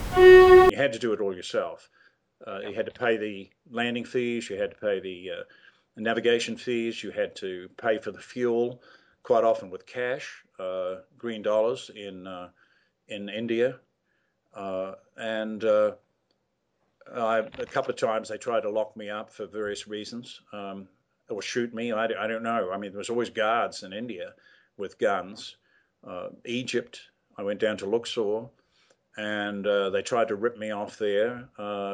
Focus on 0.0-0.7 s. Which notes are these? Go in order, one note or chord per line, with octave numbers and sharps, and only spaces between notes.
F#4